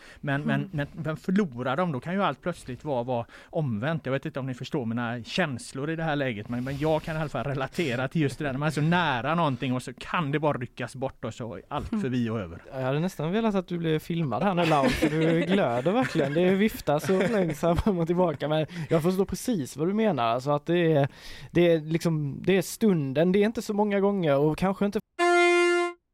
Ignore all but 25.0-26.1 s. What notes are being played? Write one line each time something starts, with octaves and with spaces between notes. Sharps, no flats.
F4